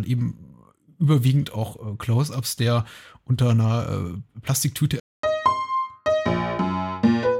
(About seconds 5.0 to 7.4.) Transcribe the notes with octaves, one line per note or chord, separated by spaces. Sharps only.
D#5
C6
D#5
A#1
F#2
A#2
B4